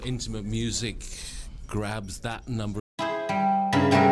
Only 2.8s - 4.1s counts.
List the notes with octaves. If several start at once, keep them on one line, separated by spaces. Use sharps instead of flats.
E4 G#4 C5
G3
G2 C#3 A#3 E4 B5
C3 G3 A3 F#4 G#4 A#4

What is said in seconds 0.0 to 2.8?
intimate music grabs that number